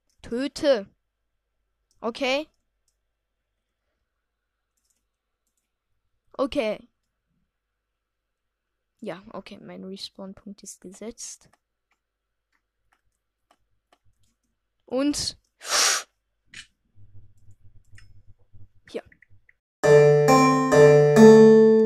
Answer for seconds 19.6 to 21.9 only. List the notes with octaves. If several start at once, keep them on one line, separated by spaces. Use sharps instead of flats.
D3
C4
D3
A3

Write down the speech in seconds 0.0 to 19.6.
Töte. Okay? Okay. Ja, okay, mein Respawn-Punkt ist gesetzt. Und hier.